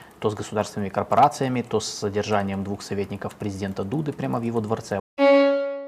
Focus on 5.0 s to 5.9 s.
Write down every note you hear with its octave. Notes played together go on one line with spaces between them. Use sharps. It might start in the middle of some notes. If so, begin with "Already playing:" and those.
C#4